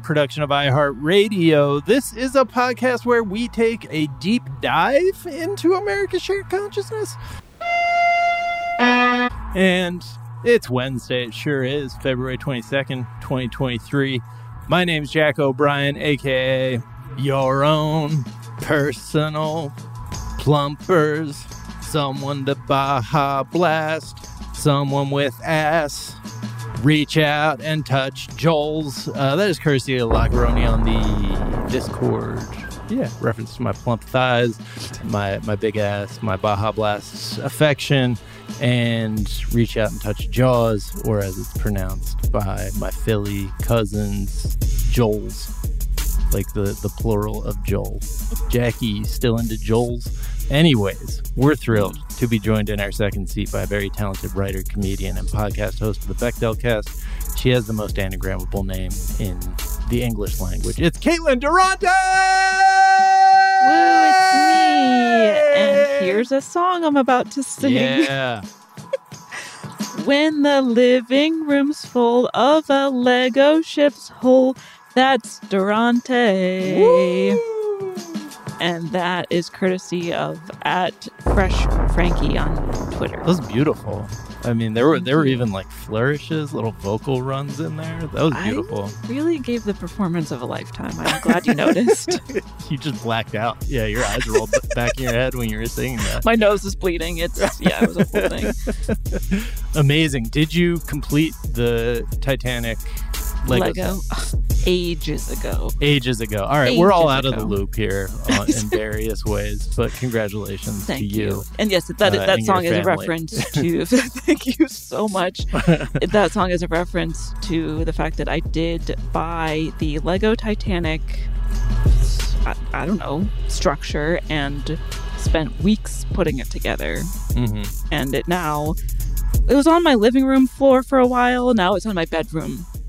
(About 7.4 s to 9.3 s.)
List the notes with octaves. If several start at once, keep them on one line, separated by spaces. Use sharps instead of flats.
F5
B3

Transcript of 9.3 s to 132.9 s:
And it's Wednesday, it sure is, February 22nd, 2023. My name's Jack O'Brien, aka your own personal plumpers, someone to Baja Blast someone with ass reach out and touch Joel's. Uh, that is courtesy of Lacaroni on the Discord. Yeah, reference to my plump thighs, my my big ass, my Baja Blast's affection, and reach out and touch Jaws, or as it's pronounced by my Philly cousins, Joel's, like the the plural of Joel. Jackie still into Joel's. Anyways, we're thrilled to be joined in our second seat by a very talented writer, comedian, and podcast host of the Bechdel Cast. She has the most anagrammable name in the English language. It's Caitlin Durante! Woo, it's me! And here's a song I'm about to sing. Yeah. when the living room's full of a Lego ship's hull, that's Durante. Woo! And that is courtesy of at Fresh Frankie on Twitter. That was beautiful. I mean, there were there were even like flourishes, little vocal runs in there. That was beautiful. I really gave the performance of a lifetime. I'm glad you noticed. you just blacked out. Yeah, your eyes rolled back in your head when you were singing that. My nose is bleeding. It's yeah, it was a whole thing. Amazing. Did you complete the Titanic Lego? Lego. Ages ago. Ages ago. All right, Ages we're all out ago. of the loop here uh, in various ways, but congratulations Thank to you. And yes, that uh, that song is a reference to. thank you so much. that song is a reference to the fact that I did buy the Lego Titanic. I, I don't know structure and spent weeks putting it together, hmm and it now. It was on my living room floor for a while. Now it's on my bedroom